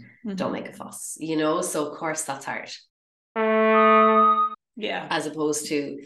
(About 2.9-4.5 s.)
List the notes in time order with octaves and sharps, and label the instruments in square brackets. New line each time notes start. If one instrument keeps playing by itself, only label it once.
[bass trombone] A3
[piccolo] D#6